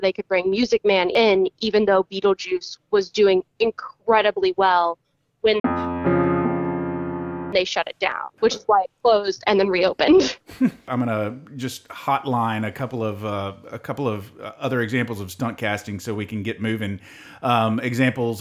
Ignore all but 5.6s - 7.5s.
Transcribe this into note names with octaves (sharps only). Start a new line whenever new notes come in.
F2
C#3 F3
F2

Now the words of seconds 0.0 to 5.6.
they could bring Music Man in, even though Beetlejuice was doing incredibly well when